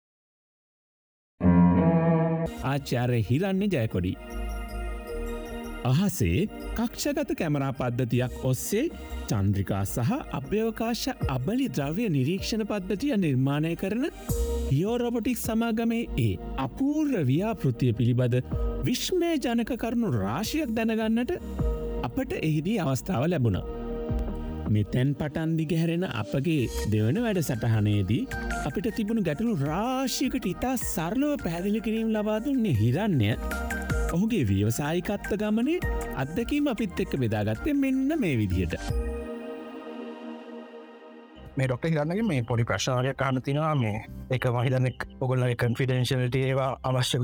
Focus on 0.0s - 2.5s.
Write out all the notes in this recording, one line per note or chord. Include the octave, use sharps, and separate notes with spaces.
F2
E3